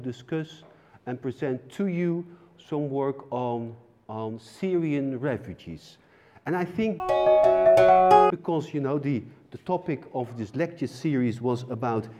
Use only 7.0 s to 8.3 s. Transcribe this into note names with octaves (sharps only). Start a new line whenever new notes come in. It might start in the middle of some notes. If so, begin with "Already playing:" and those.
Already playing: F#4
C#4 D#5
D#5
F#3 E5
E5
F#3
F#5
G#4 G#5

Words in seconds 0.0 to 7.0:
discuss and present to you some work on, on Syrian refugees. And I think